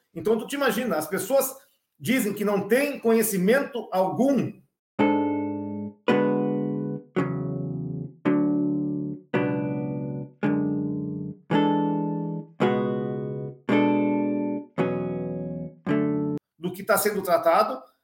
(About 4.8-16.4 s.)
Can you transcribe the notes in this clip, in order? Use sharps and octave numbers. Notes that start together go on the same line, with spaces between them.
G#2 G#3 D4 A4
D3 G#3 B3 F#4 B4
E2 C#3 F#3
D2 D3 F#3
C#2 B2 F#3 B3 D4
F#2 D3 G#3
E3 G#3 D4 A4
C#2 B2 G#3 B3 F#4
B2 G#3 D4 A4
E2 B2 F#3 C#4
F#2 D3 A3